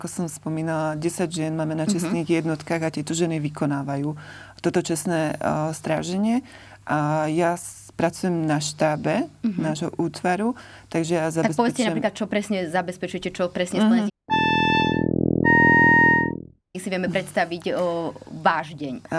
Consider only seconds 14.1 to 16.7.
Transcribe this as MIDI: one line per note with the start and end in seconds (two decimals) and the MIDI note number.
14.31 16.49 28
14.31 15.00 81
15.45 16.26 82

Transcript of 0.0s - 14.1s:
Ako som spomínala, 10 žien máme na čestných uh-huh. jednotkách a tieto ženy vykonávajú toto čestné uh, stráženie. A ja pracujem na štábe uh-huh. nášho útvaru, takže ja zabezpečujem... Tak povedzte napríklad, čo presne zabezpečujete, čo presne uh-huh.